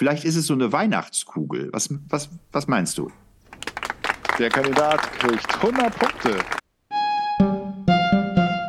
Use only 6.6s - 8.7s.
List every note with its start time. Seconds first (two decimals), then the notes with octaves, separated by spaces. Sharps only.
6.93 G#5
7.40 G3
7.88 F3 F5
8.12 G3
8.36 F3 F5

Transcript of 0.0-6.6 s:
Vielleicht ist es so eine Weihnachtskugel. Was, was, was meinst du? Der Kandidat kriegt 100 Punkte.